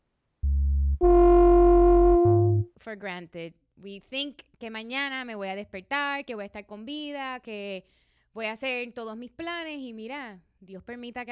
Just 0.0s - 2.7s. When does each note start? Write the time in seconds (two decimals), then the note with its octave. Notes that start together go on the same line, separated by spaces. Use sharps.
0.43 C#2
1.03 F#1 F4
2.25 G#2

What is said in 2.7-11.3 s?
for granted. We think que mañana me voy a despertar, que voy a estar con vida, que voy a hacer todos mis planes y mira, Dios permita que